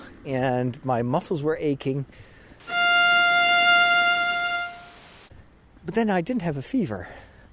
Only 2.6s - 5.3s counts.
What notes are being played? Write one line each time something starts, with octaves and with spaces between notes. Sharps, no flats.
F5 F6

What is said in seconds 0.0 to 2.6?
and my muscles were aching,